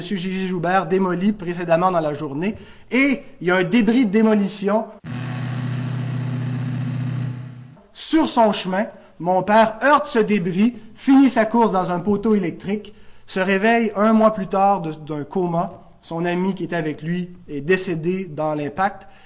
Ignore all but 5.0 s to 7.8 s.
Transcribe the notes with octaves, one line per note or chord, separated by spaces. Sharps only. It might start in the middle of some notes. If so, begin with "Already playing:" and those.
D#2 B2